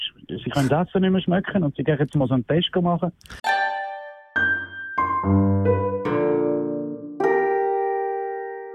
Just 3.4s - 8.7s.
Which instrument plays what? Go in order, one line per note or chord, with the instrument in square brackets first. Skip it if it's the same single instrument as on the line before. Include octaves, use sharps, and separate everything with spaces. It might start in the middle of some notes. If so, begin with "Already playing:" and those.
[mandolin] D5 G5 A5
[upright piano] G6
C6
G2
B4
[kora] A#2 D3 F3
[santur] G4 A#4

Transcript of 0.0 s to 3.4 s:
sie können das Essen nicht mehr schmecken und sie gehen jetzt mal so einen Test machen.